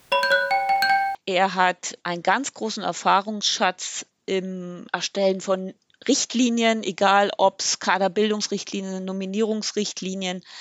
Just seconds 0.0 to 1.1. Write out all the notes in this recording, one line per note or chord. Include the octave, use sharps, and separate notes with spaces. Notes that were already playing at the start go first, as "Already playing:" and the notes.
C#5 B5
G6
C#5 F#6
G5
G5
G6
G5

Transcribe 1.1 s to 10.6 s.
Er hat einen ganz großen Erfahrungsschatz im Erstellen von Richtlinien, egal ob es Kaderbildungsrichtlinien, Nominierungsrichtlinien,